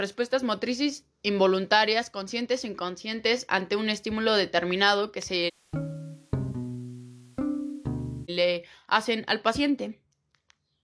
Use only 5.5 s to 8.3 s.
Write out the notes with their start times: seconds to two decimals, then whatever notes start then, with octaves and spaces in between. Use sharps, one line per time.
5.73 D#3 C#4
6.33 C2 F#2 C3 G#3
6.54 B2
7.38 C4 D4
7.85 D2 B2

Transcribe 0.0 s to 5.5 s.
respuestas motrices involuntarias, conscientes e inconscientes, ante un estímulo determinado que se